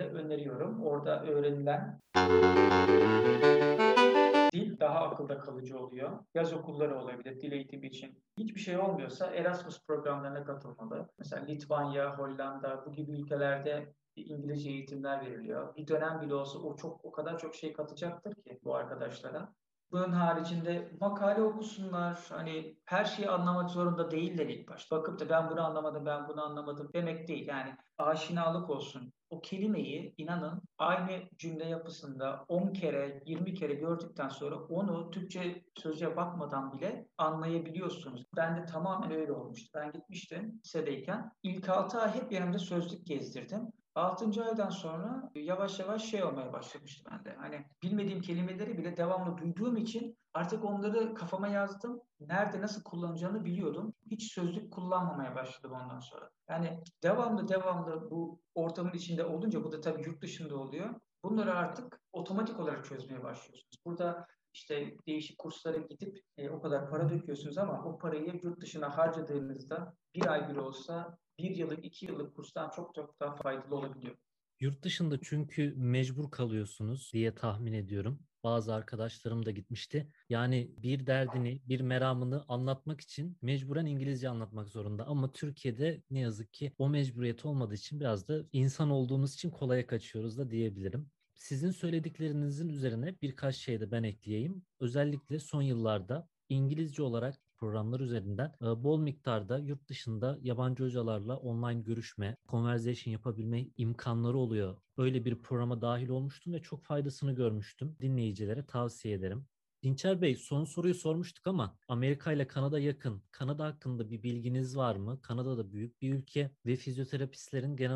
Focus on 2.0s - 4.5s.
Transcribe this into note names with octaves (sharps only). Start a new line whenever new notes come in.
F#2 F#4 A4
F#2
F#2
G2
F#2
G2
G2
A2
B2
D3
D3
A3 G4 B4
B3
D4
D4